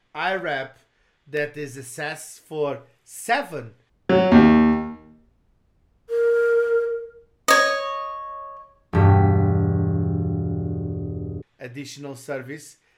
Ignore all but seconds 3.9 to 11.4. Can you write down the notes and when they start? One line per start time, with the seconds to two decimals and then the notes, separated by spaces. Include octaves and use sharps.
4.09 F#3
4.32 D#2
6.10 A#4
7.48 C#5 D#5
8.93 E1 G2 B6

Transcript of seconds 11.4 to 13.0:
additional service